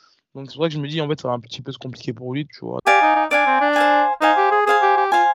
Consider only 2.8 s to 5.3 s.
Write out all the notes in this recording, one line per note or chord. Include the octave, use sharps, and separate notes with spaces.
G4 D5 F5 G#5
D#4
D#4
D4 D5 F5 G#5
C4
D4
C5 F5 G#5
D#4 C5 F5 G#5
G4
G#4
G#4 C5 F5 G#5
G4
G4
F4 C5 F5 G#5